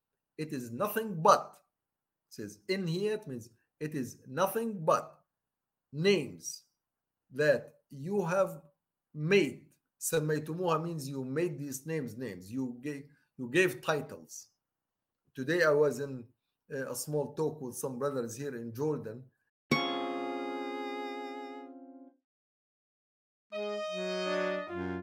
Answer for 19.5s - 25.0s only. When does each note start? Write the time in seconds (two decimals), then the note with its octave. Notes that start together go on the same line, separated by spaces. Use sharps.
19.71 C4 C#4 F4 G#4 C#6
23.53 G#3 D#5
23.90 F#3
24.26 D4
24.70 F#2 F4